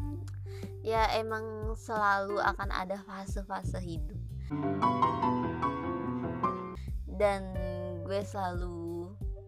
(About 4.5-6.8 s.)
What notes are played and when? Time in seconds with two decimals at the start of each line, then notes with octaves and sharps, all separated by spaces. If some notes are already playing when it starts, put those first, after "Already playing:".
Already playing: F#2 D3
4.63 G2
4.82 B2 B5 C#6
5.02 E2 A#5 C6
5.22 B2 A5 B5
5.43 E2
5.62 C#3 B5 C#6
5.83 F2
6.04 B2
6.23 E2
6.43 F#3 C6 D6